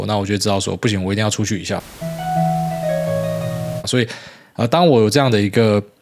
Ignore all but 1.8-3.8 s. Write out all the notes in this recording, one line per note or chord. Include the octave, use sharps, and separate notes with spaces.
E3 E5
F#5
E3 E5
E3 E5
D#5
C#5
A2 C#5
D#5
B2 D#5